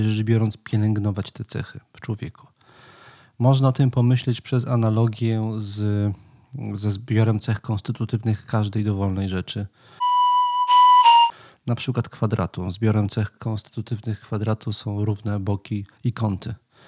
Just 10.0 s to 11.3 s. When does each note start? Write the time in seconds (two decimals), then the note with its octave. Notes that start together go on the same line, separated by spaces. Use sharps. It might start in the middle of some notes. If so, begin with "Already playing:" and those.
Already playing: B5
10.67 B5
11.04 A#5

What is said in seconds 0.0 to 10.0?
rzecz biorąc, pielęgnować te cechy w człowieku. Można o tym pomyśleć przez analogię z, ze zbiorem cech konstytutywnych każdej dowolnej rzeczy.